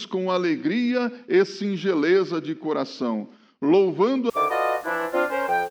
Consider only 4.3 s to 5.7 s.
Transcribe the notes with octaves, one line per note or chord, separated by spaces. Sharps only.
D2 D3 D#3 E4 D6
F4 F#4 A4 B4 D5 D#5
E3 F3 D4 E4
C4 D4 F4
C#4 A#4 C5
F2 G5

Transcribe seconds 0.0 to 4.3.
com alegria e singeleza de coração, louvando